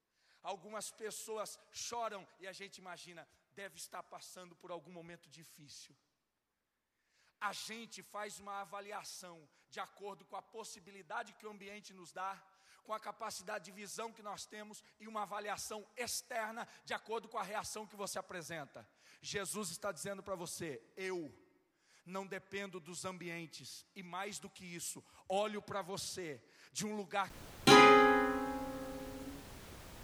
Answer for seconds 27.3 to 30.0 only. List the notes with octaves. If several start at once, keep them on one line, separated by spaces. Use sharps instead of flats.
C4 C#4 G#4 B4